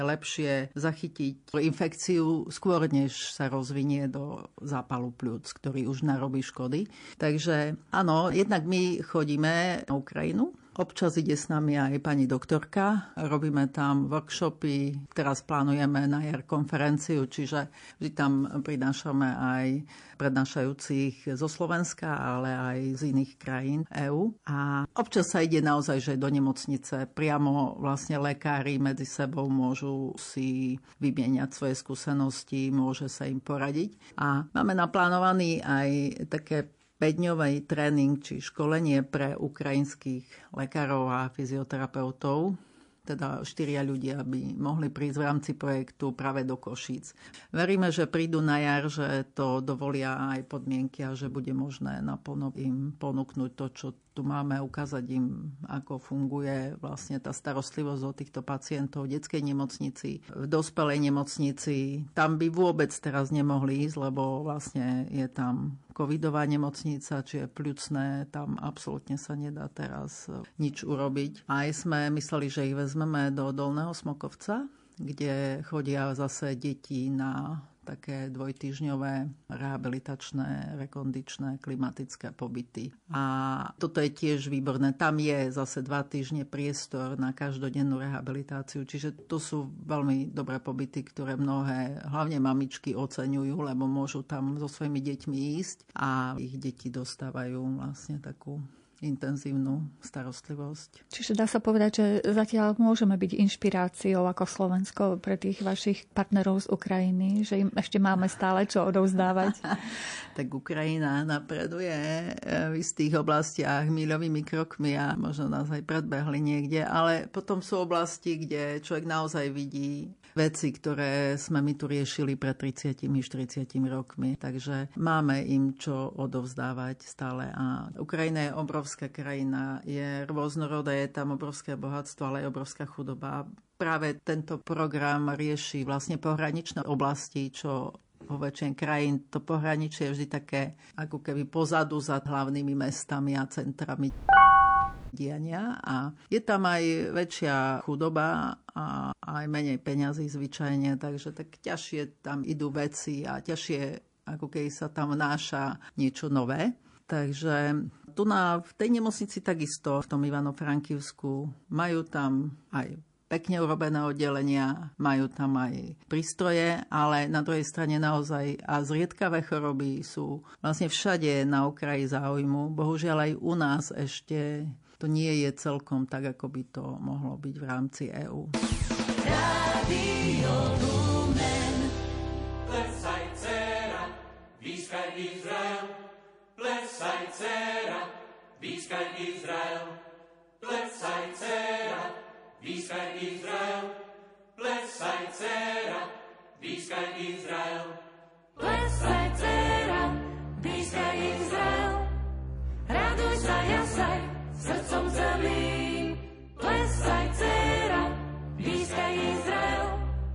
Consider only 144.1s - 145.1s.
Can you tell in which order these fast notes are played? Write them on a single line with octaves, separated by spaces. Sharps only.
G5 F#6 C#6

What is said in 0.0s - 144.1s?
lepšie zachytiť infekciu skôr, než sa rozvinie do zápalu pľúc, ktorý už narobí škody. Takže áno, jednak my chodíme na Ukrajinu Občas ide s nami aj pani doktorka. Robíme tam workshopy. Teraz plánujeme na jar konferenciu, čiže vždy tam prinášame aj prednášajúcich zo Slovenska, ale aj z iných krajín EÚ. A občas sa ide naozaj, že do nemocnice priamo vlastne lekári medzi sebou môžu si vymieňať svoje skúsenosti, môže sa im poradiť. A máme naplánovaný aj také 5-dňový tréning či školenie pre ukrajinských lekárov a fyzioterapeutov, teda štyria ľudia by mohli prísť v rámci projektu práve do Košíc. Veríme, že prídu na jar, že to dovolia aj podmienky a že bude možné naplno im ponúknuť to, čo tu máme, ukázať im, ako funguje vlastne tá starostlivosť o týchto pacientov v detskej nemocnici, v dospelej nemocnici. Tam by vôbec teraz nemohli ísť, lebo vlastne je tam covidová nemocnica, čiže pľucné, tam absolútne sa nedá teraz nič urobiť. Aj sme mysleli, že ich vezmeme do Dolného Smokovca, kde chodia zase deti na také dvojtyžňové rehabilitačné, rekondičné, klimatické pobyty. A toto je tiež výborné. Tam je zase dva týždne priestor na každodennú rehabilitáciu, čiže to sú veľmi dobré pobyty, ktoré mnohé, hlavne mamičky oceňujú, lebo môžu tam so svojimi deťmi ísť a ich deti dostávajú vlastne takú intenzívnu starostlivosť. Čiže dá sa povedať, že zatiaľ môžeme byť inšpiráciou ako Slovensko pre tých vašich partnerov z Ukrajiny, že im ešte máme stále čo odovzdávať. tak Ukrajina napreduje eh, v istých oblastiach milovými krokmi a možno nás aj predbehli niekde, ale potom sú oblasti, kde človek naozaj vidí veci, ktoré sme my tu riešili pred 30-40 rokmi. Takže máme im čo odovzdávať stále. A Ukrajina je obrovská krajina, je rôznorodá, je tam obrovské bohatstvo, ale aj obrovská chudoba. Práve tento program rieši vlastne pohraničné oblasti, čo vo väčšine krajín to pohraničie je vždy také ako keby pozadu za hlavnými mestami a centrami